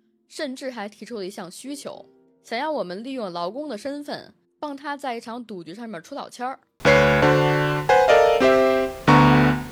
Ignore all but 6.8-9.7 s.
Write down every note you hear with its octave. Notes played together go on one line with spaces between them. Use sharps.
D2 B4 C#5 C7
D3 D4 F#4 C5
B4 C5 F#5 G#5
A4 A#4 D5 D#5 F5
C4 G4 C5 E5
D2 D3 B3 A#5 C#6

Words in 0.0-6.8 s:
甚至还提出了一项需求，想要我们利用劳工的身份帮他在一场赌局上面出老千儿。